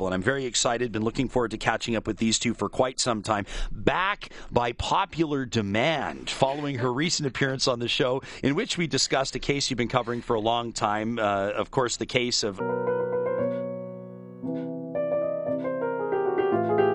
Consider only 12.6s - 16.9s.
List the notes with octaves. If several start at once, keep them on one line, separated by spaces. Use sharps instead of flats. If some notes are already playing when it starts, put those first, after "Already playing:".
Already playing: B2 F#3 A#4
B4
B4
B4
B4
C5
B2 F#3 C#5
C3 E3
D5
D5
D#5
C3 E3 D5
C5
A#4
G#4
G4
F#4
G4
A2 E3 F4
G#4
G4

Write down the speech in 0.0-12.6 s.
And I'm very excited, been looking forward to catching up with these two for quite some time. Back by popular demand, following her recent appearance on the show, in which we discussed a case you've been covering for a long time. Uh, of course, the case of,